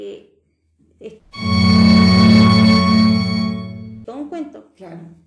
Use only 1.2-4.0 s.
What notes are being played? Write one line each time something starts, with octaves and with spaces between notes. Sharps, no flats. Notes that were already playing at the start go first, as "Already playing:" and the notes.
F#2 A2 C#6